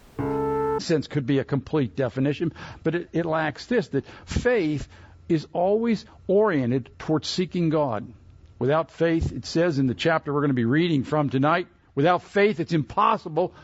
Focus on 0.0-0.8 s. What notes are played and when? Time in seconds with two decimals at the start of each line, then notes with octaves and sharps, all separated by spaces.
0.19 C#2 A4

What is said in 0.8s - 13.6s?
sense could be a complete definition, but it, it lacks this, that faith is always oriented towards seeking God. Without faith, it says in the chapter we're going to be reading from tonight, without faith it's impossible